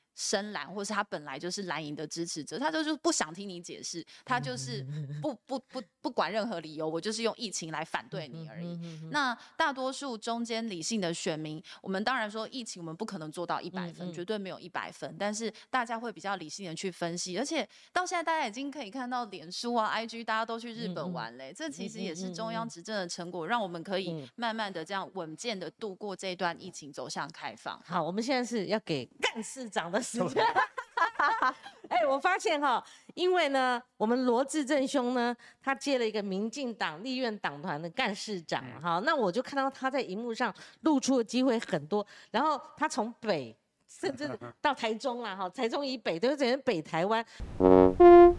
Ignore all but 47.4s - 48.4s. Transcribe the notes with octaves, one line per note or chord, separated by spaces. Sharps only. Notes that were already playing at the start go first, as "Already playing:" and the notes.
F#2
F4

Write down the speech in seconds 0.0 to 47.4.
深蓝，或是他本来就是蓝营的支持者，他就是不想听你解释，他就是不不不不管任何理由，我就是用疫情来反对你而已。那大多数中间理性的选民，我们当然说疫情我们不可能做到一百分，绝对没有一百分，但是大家会比较理性的去分析，而且到现在大家已经可以看到脸书啊、IG，大家都去日本玩嘞，这其实也是中央执政的成果，让我们可以慢慢的这样稳健的度过这段疫情，走向开放。好，我们现在是要给干事长的。时间，哎，我发现哈，因为呢，我们罗志正兄呢，他接了一个民进党立院党团的干事长，哈，那我就看到他在荧幕上露出的机会很多，然后他从北。甚至到台中啦，哈，台中以北都是整个北台湾，